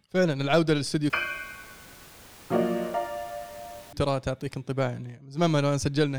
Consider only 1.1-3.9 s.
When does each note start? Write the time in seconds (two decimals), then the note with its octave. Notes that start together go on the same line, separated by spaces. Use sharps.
1.13 C#6 F#6 G6 C7 D7 D#7
2.50 F3 F#3 A#3 F#4 D5 D#5
2.94 D5 F5 A#5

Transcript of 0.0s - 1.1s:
فعلا العودة للاستوديو